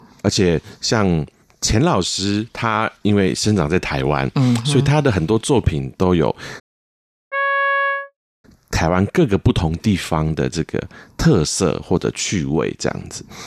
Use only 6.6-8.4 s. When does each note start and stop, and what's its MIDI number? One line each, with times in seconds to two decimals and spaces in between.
7.33 8.02 73